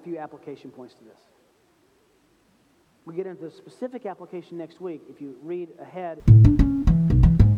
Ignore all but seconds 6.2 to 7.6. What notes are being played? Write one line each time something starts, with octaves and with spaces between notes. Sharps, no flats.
A2
D4
C#4
E3
B1
E3
G#2